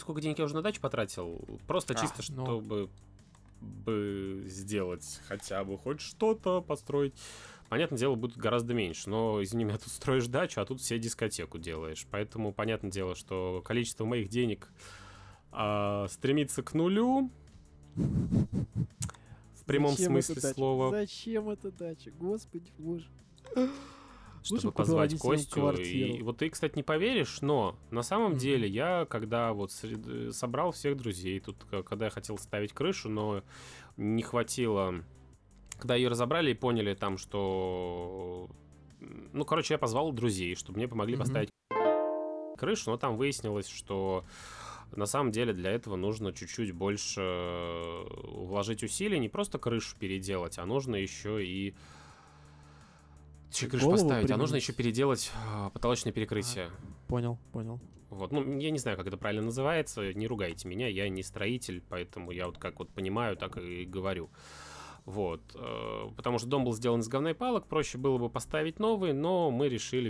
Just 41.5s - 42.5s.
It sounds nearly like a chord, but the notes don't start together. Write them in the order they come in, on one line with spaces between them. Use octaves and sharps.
C5 A4 F4 D#4